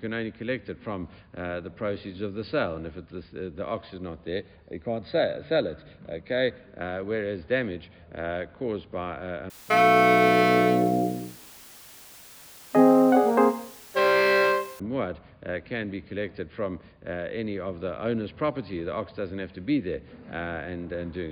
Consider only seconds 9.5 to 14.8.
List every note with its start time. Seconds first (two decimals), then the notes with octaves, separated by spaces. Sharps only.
9.70 B1 A3 F5
12.75 E3 C4 G#4 D#5
13.12 G#4 D5 F#5
13.25 A#3
13.37 C4 G#4 C5
13.97 G3 C5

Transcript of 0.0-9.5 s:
can only collect it from uh, the proceeds of the sale. And if it, the, the, ox is not there, you can't sell, sell it. Okay? Whereas damage caused by a